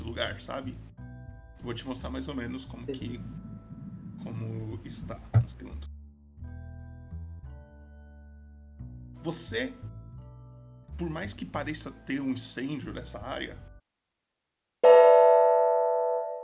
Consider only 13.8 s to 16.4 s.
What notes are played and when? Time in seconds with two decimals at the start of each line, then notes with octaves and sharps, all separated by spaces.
14.84 B4 D5 E5 A5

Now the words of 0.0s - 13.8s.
lugar, sabe? Vou te mostrar mais ou menos como que como está. Um segundo. Você, por mais que pareça ter um incêndio nessa área,